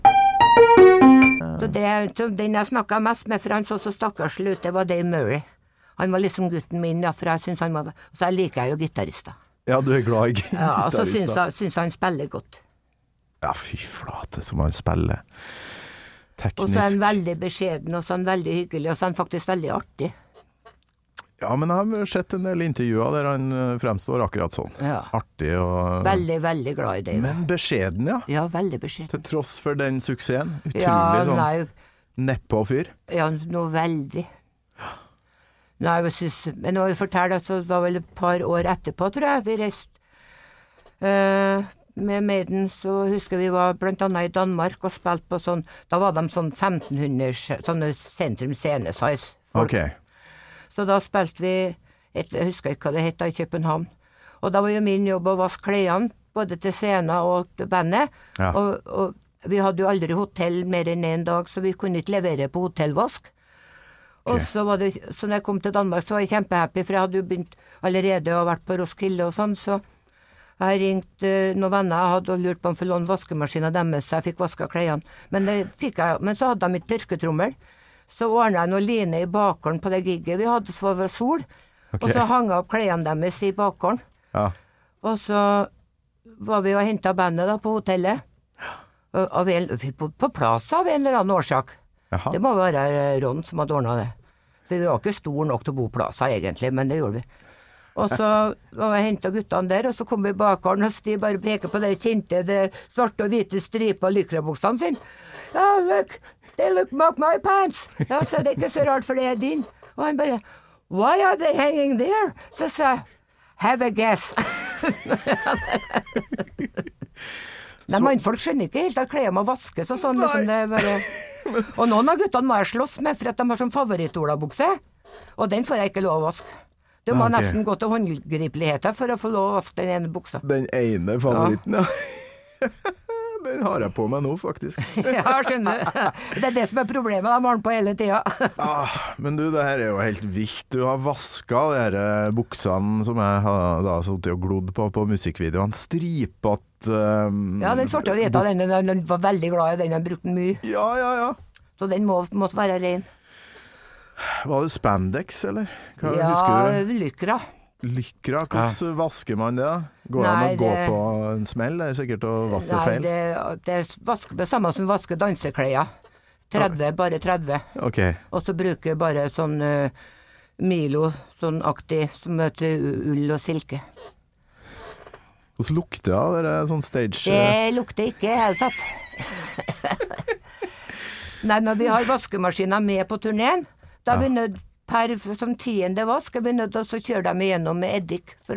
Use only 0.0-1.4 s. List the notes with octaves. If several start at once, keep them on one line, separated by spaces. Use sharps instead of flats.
G5
A#5
A#4
F#4
C4
D7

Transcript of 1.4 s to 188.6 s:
Så det, så den jeg snakka mest med, for han så så stakkarslig ut, det var Dave Murray. Han var liksom gutten min, ja, for jeg syns han var Og så liker jeg jo gitarister. Ja, du er glad i Ja, og så syns jeg syns han spiller godt. Ja, fy flate som han spiller. Teknisk. Og så er han veldig beskjeden, og så er han veldig hyggelig, og så er han faktisk veldig artig. Ja, men jeg har sett en del intervjuer der han eh, fremstår akkurat sånn. Ja. Artig og Veldig, veldig glad i det. Men beskjeden, ja. Ja, veldig beskjeden. Til tross for den suksessen. Utrolig Ja, sånn nei, nedpå fyr. ja, noe veldig. Nei, jeg synes, men nå vil jeg fortelle at det var vel et par år etterpå, tror jeg, vi reiste uh, med Maiden, så husker vi var blant annet i Danmark og spilte på sånn Da var de sånn 1500 sj- sånne sentrum scene-size. folk. Ok. Så da spilte vi et, Jeg husker ikke hva det het i København. Og da var jo min jobb å vaske klærne, både til scenen og til bandet. Ja. Og, og vi hadde jo aldri hotell mer enn én dag, så vi kunne ikke levere på hotellvask. Og så var det, så når jeg kom til Danmark, så var jeg kjempehappy, for jeg hadde jo begynt allerede og vært på Roskilde og sånn, så jeg ringte noen venner jeg hadde og lurt på om jeg fikk låne vaskemaskinen deres, så jeg fikk vaska klærne. Men men så hadde de ikke tørketrommel. Så ordna jeg noe line i bakgården på det gigget vi hadde, så var det sol. Okay. Og så hang jeg opp klærne deres i bakgården. Ja. Og så var vi og henta bandet da på hotellet. En, på, på plass av en eller annen årsak. Jaha. Det må være Ron som hadde ordna det. For vi var ikke store nok til å bo på Plaza egentlig, men det gjorde vi. Og så var jeg henta guttene der, og så kom vi i bakgården, og de bare peker på de kjente det svarte og hvite stripa lykrabuksene sine. Ja, look, they look like my pants. Ja, så det er ikke så rart, for det er din. Og han bare Why are they hanging there? Så sa jeg Have a guess. Nei, mannfolk skjønner ikke helt at klærne må vaskes og sånn. Liksom det bare... Og noen av guttene må jeg slåss med, for at de har sånn favorittolabukse, Og den får jeg ikke lov å vaske. Du må Ah, ok. nesten gå til håndgripeligheter for å få lov å den ene buksa. Den ene favoritten, ja. Den har jeg på meg nå, faktisk. Ja, skjønner du. Det er det som er problemet, de har den på hele tida. Ah, men du, det her er jo helt vilt. Du har vaska de eh, buksene som jeg har da sittet og glodd på på musikkvideoene. Stripete um, Ja, den svarte og hvite, den, den, den var veldig glad i den, jeg brukte den mye. Ja, ja, ja. Så den må, måtte være ren. Var det spandex, eller? Hva, Ja, Husker du? lykra. Lykra, hvordan vasker man det? da? Går det an å gå på en smell? Det er sikkert å vaske Nei, feil. det, det er samme som vaske danseklær. 30, bare 30. Okay. Og så bruker jeg bare sånn uh, Milo, sånn aktig, som heter ull og silke. Hvordan lukter det? av det der sånn stage Det lukter ikke i det hele tatt. Nei, når vi har vaskemaskiner med på turneen, da er vi nødt per som tiende vask er vi nødt til å kjøre dem igjennom med eddik for